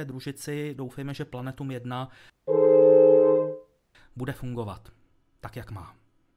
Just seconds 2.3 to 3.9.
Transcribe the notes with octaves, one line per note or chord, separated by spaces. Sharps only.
D#3 G#4 A4 C5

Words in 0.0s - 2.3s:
družici. Doufejme, že Planetum 1